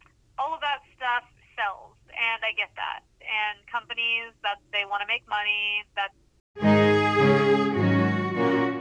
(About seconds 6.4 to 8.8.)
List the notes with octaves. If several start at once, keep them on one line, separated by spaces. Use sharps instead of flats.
G#2 D#3 G#3 D#4 G#4
C#3 G#3 C#4
G#2 D#3 F#3 C#4 F#4
A#2 A#3 C#4 F#4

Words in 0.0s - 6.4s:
all of that stuff sells, and I get that. And companies that they want to make money, that